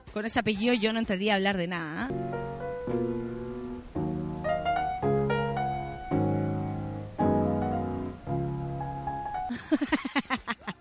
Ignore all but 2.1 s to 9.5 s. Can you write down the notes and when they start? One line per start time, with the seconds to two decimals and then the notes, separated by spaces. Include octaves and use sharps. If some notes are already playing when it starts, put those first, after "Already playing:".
Already playing: C#3 F#3 A#3 F4
2.33 A#4
2.60 B4
2.87 B2 A#3 F4
3.95 D#2 D#3 F#3
4.44 D#5
4.49 F5
4.65 F5
4.76 F#5
5.02 C#2 C#3 G#3 C#4 G#4
5.30 A#4
5.57 F#5
6.11 G#2 D#3 F#3 C#4
7.18 F#2 D#3 G#3 B3 D#4 G#5
7.45 F5
7.62 F#5
7.72 F5
8.27 C#2 C#3 F3
8.80 G#5
9.07 G#5
9.25 G#5
9.34 F#5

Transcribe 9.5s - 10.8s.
¿ah?